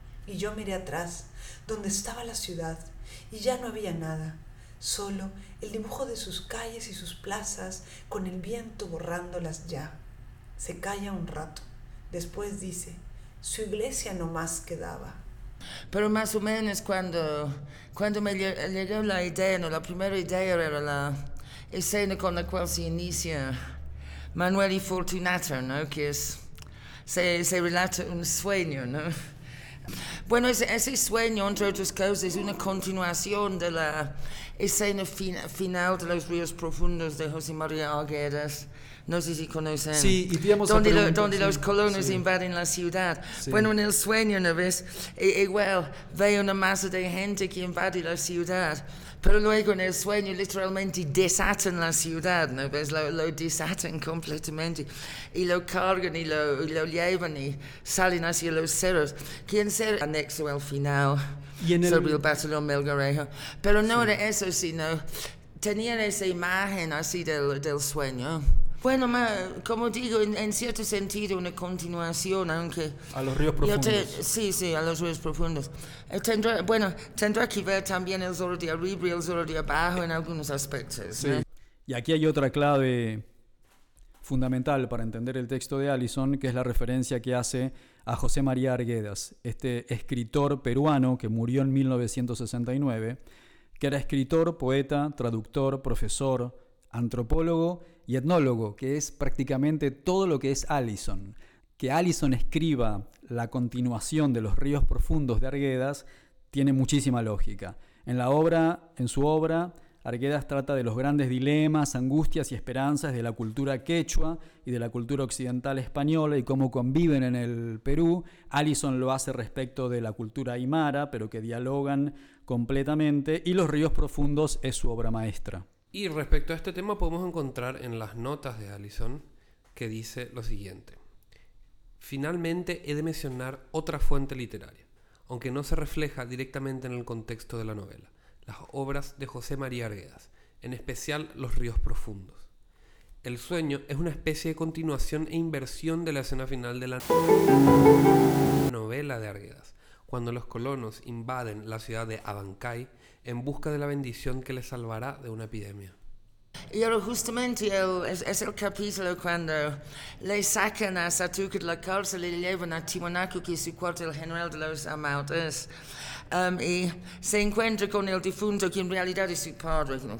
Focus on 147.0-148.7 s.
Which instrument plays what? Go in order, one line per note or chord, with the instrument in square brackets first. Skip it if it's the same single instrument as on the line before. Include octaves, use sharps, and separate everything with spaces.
[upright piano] E3 [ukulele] B4
[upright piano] G3 [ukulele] A4
[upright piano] C#3 [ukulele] G4
[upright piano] D2 [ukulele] B4
[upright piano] E3 [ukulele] A4
[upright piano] G3 [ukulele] G4
[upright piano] C#3
D2